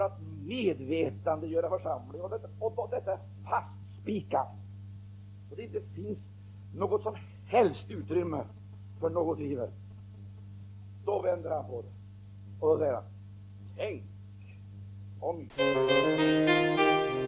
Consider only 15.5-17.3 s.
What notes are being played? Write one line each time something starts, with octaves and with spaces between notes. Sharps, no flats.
C#3 C5
C3
C#3 C5
D#3
D#3 D#4
F4
D#3 G4
C3